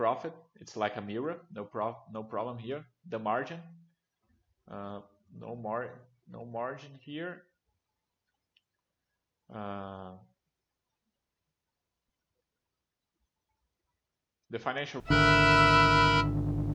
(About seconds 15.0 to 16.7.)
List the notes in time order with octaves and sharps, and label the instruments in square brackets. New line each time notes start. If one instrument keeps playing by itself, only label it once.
[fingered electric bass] G#1 D3 [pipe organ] A#4 B5 F#6 [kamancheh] E5 E6